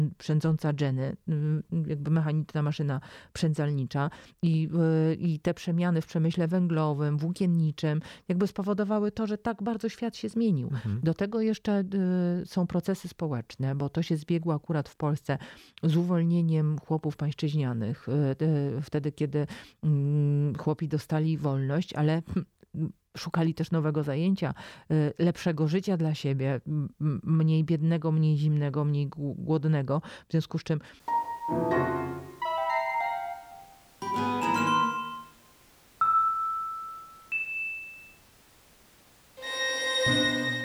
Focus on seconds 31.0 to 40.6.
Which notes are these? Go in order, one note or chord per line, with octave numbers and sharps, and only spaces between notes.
A#5
F2 A#2 E3 F3
F2 C#3 F3 F4 F#4 A#6
E5 B5
G5
A#5 C7
F5 G5
G4 B5
G3 B3 G#4
E3 E4 A#5 E7
D#3 A#3 B4 C6 F6 E7
C6
E6
E7
C5 A#6
B2 B3 D4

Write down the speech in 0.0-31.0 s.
przędząca Jenny, jakby mechaniczna maszyna przędzalnicza i, e, i te przemiany w przemyśle węglowym, włókienniczym, jakby spowodowały to, że tak bardzo świat się zmienił. Mhm. Do tego jeszcze są procesy społeczne, bo to się zbiegło akurat w Polsce z uwolnieniem chłopów pańszczyźnianych wtedy, kiedy mm, chłopi dostali wolność, ale hmm, szukali też nowego zajęcia, y, lepszego życia dla siebie, mniej biednego, mniej zimnego, mniej głodnego, w związku z czym